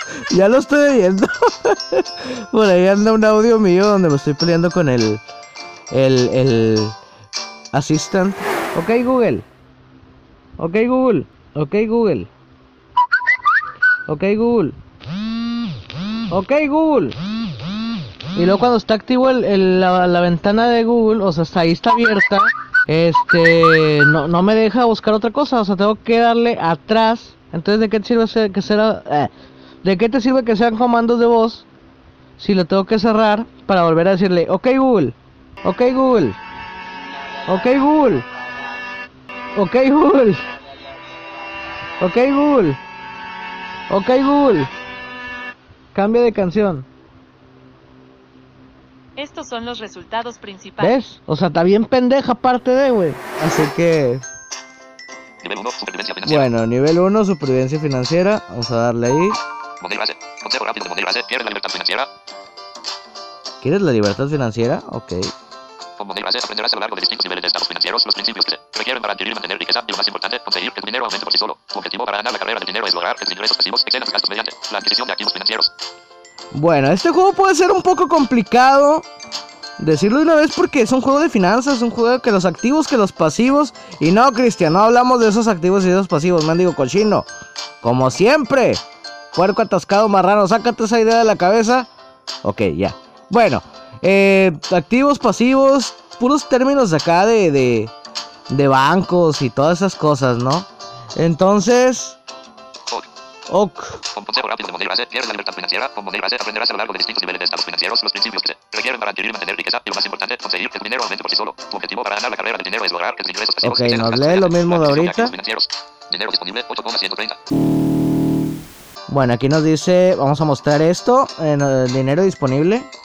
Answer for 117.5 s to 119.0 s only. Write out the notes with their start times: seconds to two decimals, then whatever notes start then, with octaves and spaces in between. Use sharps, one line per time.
117.51 D#1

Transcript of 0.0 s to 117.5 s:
Ya lo estoy viendo. Por ahí anda un audio mío donde me estoy peleando con el el el assistant. Ok, Google. Ok, Google. Ok, Google. Ok, Google. Ok, Google. Y luego cuando está activo el, la, la ventana de Google, o sea, está ahí está abierta, este, no, no me deja buscar otra cosa, o sea, tengo que darle atrás. Entonces, ¿de qué te sirve ser- que sea, eh, de qué te sirve que sean comandos de voz si lo tengo que cerrar para volver a decirle, ok Google, ok Google, ok Google, ok Google, ok Google, ok Google, cambia de canción. Estos son los resultados principales. ¿Ves? O sea, está bien pendeja aparte de, güey. Así que, Nivel 1, supervivencia financiera. bueno, nivel 1, supervivencia financiera. Vamos a darle ahí. Money base. Consejo rápido de Money base. Pierde la libertad financiera. ¿Quieres la libertad financiera? Ok. Con Money base aprenderás a lo largo de distintos niveles de estados financieros los principios que se requieren para adquirir y mantener riqueza y lo más importante, conseguir que el dinero aumente por sí solo. Tu objetivo para ganar la carrera del dinero es lograr que tus ingresos pasivos excedan tus gastos mediante la adquisición de activos financieros. Bueno, este juego puede ser un poco complicado. Decirlo de una vez porque es un juego de finanzas, es un juego que los activos, que los pasivos. Y no, Cristian, no hablamos de esos activos y de esos pasivos, mendigo cochino. Como siempre. Puerco atascado, marrano, sácate esa idea de la cabeza. Ok, ya. Bueno, eh, activos, pasivos, puros términos de acá de, de, de bancos y todas esas cosas, ¿no? Entonces, Ok. consejo rápido de Money base. Pierde la libertad financiera. Con base aprenderás a lo largo de distintos niveles de estados financieros los principios que se requieren para adquirir y mantener riqueza y lo más importante, conseguir que el dinero aumente por sí solo. Tu objetivo para ganar la carrera del dinero es lograr que tus ingresos pasivos Ok, nos lee lo mismo de ahorita. Dinero disponible 8,130.